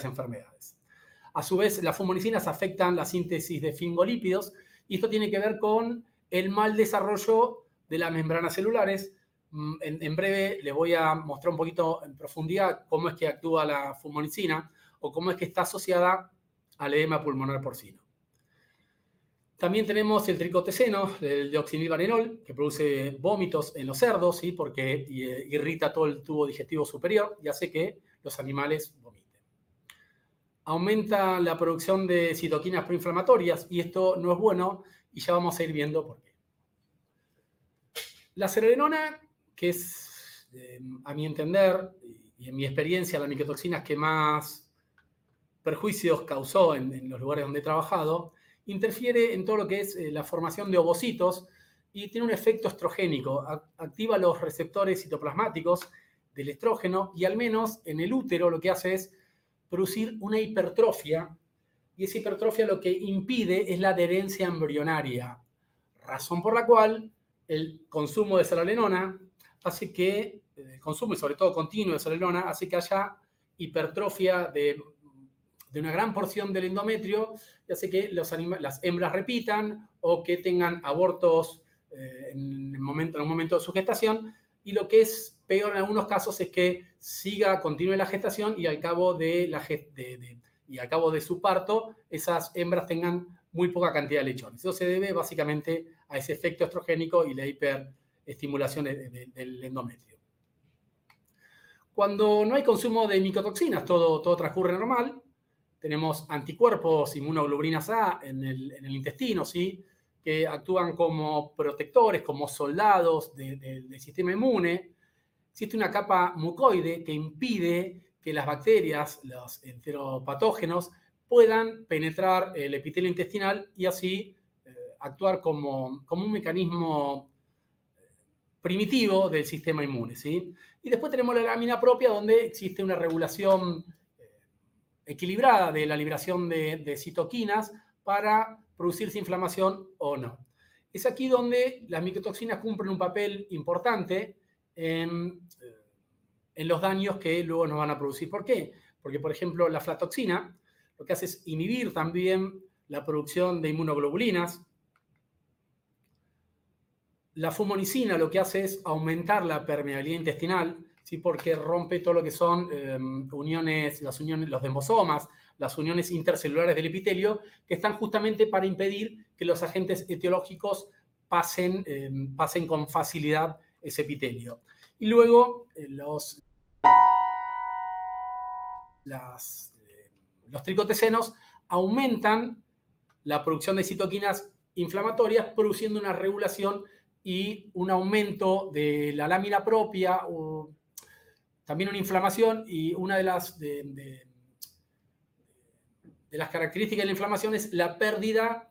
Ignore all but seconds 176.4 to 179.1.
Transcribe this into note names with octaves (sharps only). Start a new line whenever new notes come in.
F#5 A#5 B5 B6